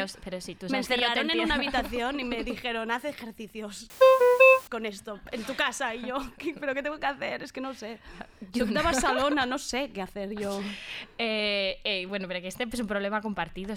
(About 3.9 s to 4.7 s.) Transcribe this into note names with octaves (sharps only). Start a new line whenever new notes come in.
C5
B4
C5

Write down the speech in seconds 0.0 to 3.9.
yo- pero sí, tú Me que encerraron en una habitación y me dijeron, haz ejercicios